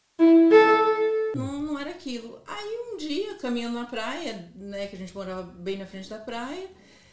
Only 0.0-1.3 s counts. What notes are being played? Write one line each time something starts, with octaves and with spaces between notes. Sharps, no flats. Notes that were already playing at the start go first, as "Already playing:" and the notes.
E4
A4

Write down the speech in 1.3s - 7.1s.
Não, não era aquilo. Aí um dia, caminhando na praia, né, que a gente morava bem na frente da praia,